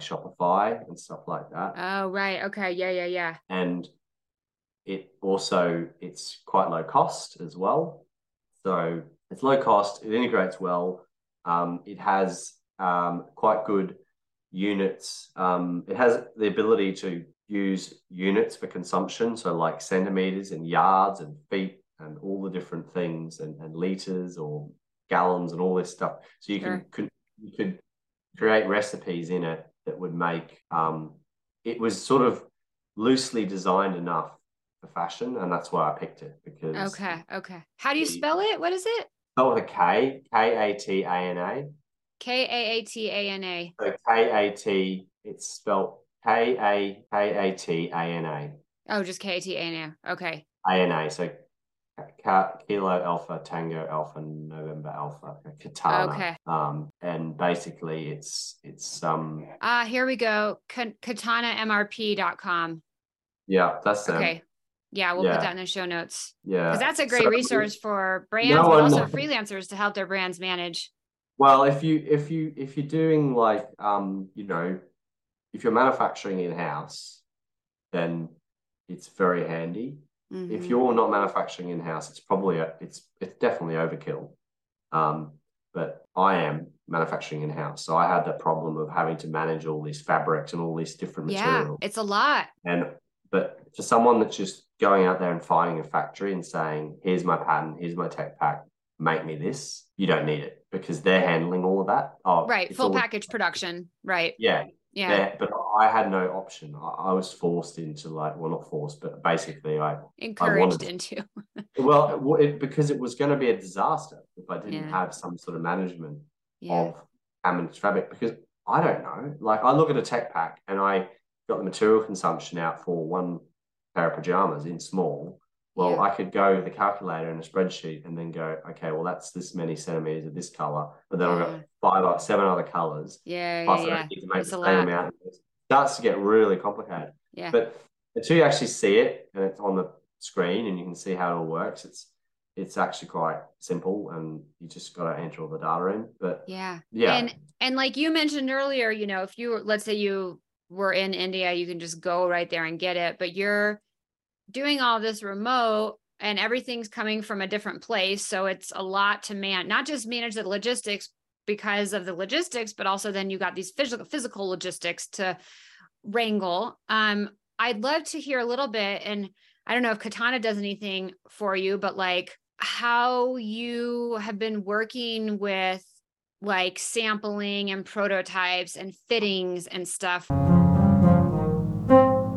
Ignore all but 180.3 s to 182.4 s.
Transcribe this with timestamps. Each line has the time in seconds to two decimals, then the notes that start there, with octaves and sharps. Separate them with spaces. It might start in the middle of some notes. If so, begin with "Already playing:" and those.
Already playing: G1 F2 C#3
180.45 F3
180.74 G3
181.02 F3
181.31 A#1 G#2 D#3
181.88 C4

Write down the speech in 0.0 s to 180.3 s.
Shopify and stuff like that, Oh, right. Okay. Yeah, yeah, yeah. and it also it's quite low cost as well. So it's low cost. It integrates well. Um, it has um, quite good units. Um, it has the ability to use units for consumption, so like centimeters and yards and feet and all the different things and, and liters or gallons and all this stuff. So you Sure. can could you could create recipes in it that would make um, it was sort of loosely designed enough for fashion, and that's why I picked it because Okay. Okay. How do you the- spell it? What is it? spelled with a K, K A T A N A. K A A T A N A. So K A T, it's spelled K A K A T A N A. Oh, just K A T A N A. Okay. A N A. So Kilo Alpha Tango Alpha November Alpha Katana. Okay. Um, and basically it's it's um Ah, here we go. Ka- KatanaMRP.com. yeah, that's them. Okay. Yeah, we'll Yeah. put that in the show notes. Yeah. Because that's a great So- resource for brands, No but also freelancers to help their brands manage. Well, if you if you if you're doing like um, you know, if you're manufacturing in house, then it's very handy. If Mhm. you're not manufacturing in house, it's probably a, it's it's definitely overkill. Um, but I am manufacturing in house, so I had the problem of having to manage all these fabrics and all these different yeah, materials. it's a lot. And but for someone that's just going out there and finding a factory and saying, "Here's my pattern, here's my tech pack, make me this," you don't need it because they're handling all of that. Oh, Right. Full package production. Right. Yeah, Yeah. yeah. But I had no option. I, I was forced into like, well, not forced, but basically, I Encouraged wanted- into. well, it, because it was going to be a disaster if I didn't Yeah. have some sort of management Yeah. of Hammond's fabric. Because I don't know, like I look at a tech pack and I got the material consumption out for one pair of pajamas in small. Well, Yeah. I could go with a calculator and a spreadsheet and then go, okay, well, that's this many centimeters of this color, but then I've got five or seven other colors. Yeah. Plus, Yeah. I Yeah. need to make It's the same amount. It starts to get really complicated. Yeah. But until you actually see it and it's on the screen and you can see how it all works, it's it's actually quite simple and you just got to enter all the data in. But Yeah. yeah, And and like you mentioned earlier, you know, if you let's say you were in India, you can just go right there and get it, but you're doing all this remote and everything's coming from a different place, so it's a lot to man, not just manage the logistics because of the logistics, but also then you got these physical physical logistics to wrangle. Um I'd love to hear a little bit and I don't know if Katana does anything for you, but like how you have been working with like sampling and prototypes and fittings and stuff